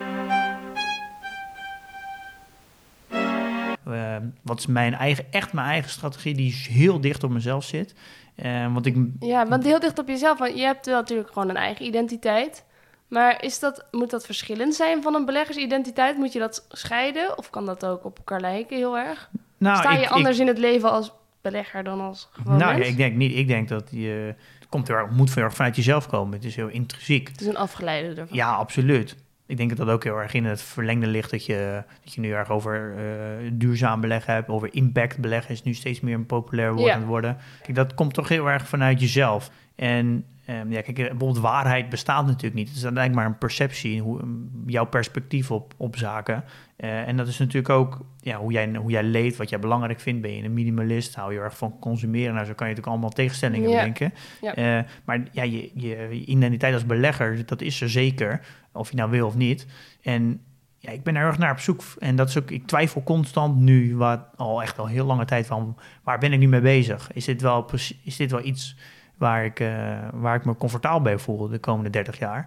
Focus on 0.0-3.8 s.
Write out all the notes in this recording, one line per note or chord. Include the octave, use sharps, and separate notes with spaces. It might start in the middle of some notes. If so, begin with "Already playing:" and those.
Already playing: G3 C4
G5
G#5
G5
G5
G5
G3 A#3 C#4 E5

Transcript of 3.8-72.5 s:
Ehm, wat is mijn eigen, echt mijn eigen strategie die heel dicht op mezelf zit? Ehm, want ik, Ja, want heel dicht op jezelf. Want je hebt natuurlijk gewoon een eigen identiteit. Maar is dat, moet dat verschillend zijn van een beleggersidentiteit? Moet je dat scheiden? Of kan dat ook op elkaar lijken heel erg? nou, Sta je ik- ik- anders in het leven als belegger dan als gewoon Nou mens? ik denk niet. Ik denk dat je. Het komt erg, moet heel erg vanuit jezelf komen. Het is heel intrinsiek. Het is een afgeleide ervan. Ja, absoluut. Ik denk dat dat ook heel erg in het verlengde ligt. Dat je, dat je nu erg over eh, duurzaam beleggen hebt. Over impact beleggen is nu steeds meer een populair woord Ja. aan het worden. Kijk, dat komt toch heel erg vanuit jezelf. En ehm, ja, kijk, bijvoorbeeld waarheid bestaat natuurlijk niet. Het is uiteindelijk maar een perceptie, hoe, jouw perspectief op, op zaken. Eh, en dat is natuurlijk ook ja, hoe, jij, hoe jij leeft, wat jij belangrijk vindt. Ben je een minimalist, hou je erg van consumeren. Nou, zo kan je natuurlijk allemaal tegenstellingen bedenken. Eh, maar ja, je, je, identiteit als belegger, dat is er zeker. Of je nou wil of niet. En ja, ik ben er erg naar op zoek. En dat is ook, ik twijfel constant nu, wat al echt al heel lange tijd van, waar ben ik nu mee bezig? Is dit wel, is dit wel iets waar ik, eh, waar ik me comfortabel bij voel de komende 30 jaar?